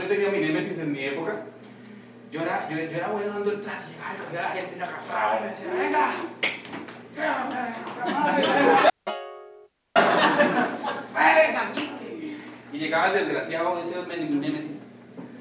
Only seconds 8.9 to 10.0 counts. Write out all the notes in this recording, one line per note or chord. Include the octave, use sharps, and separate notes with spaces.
F#4 G#4 C#5 D#5 F5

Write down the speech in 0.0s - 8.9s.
Yo tenía mi némesis en mi época. Yo era, yo, yo era bueno dando el plan, llegaba y cogía a la gente y la agarraba y me decía, venga.